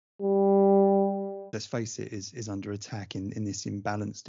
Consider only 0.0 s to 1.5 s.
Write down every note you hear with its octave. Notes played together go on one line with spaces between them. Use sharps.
G3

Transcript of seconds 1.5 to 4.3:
let's face it, is is under attack in in this imbalanced